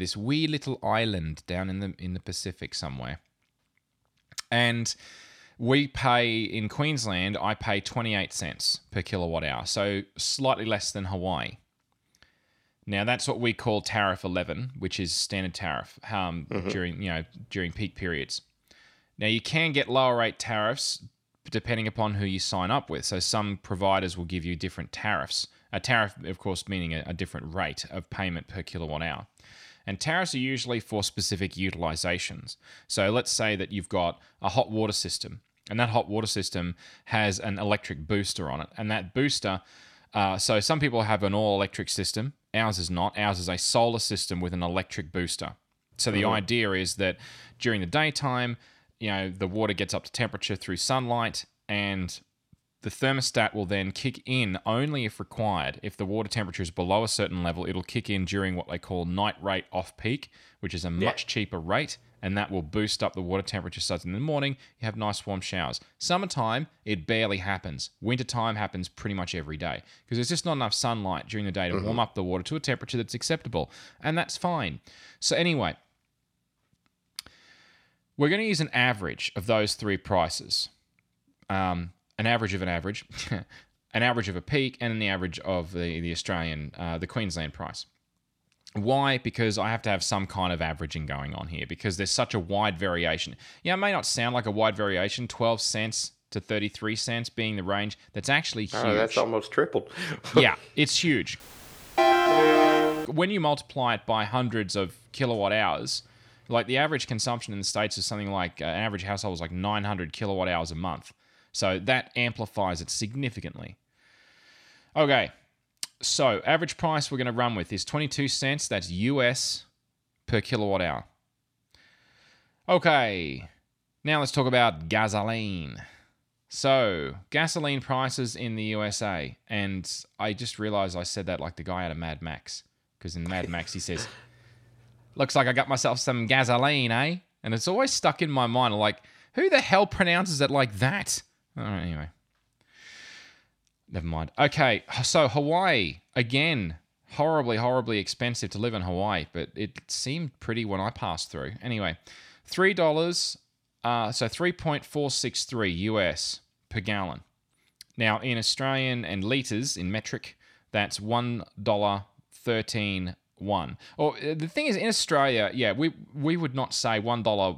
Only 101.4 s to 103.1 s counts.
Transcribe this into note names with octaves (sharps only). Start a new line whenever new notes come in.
F4 E5 G5
D#3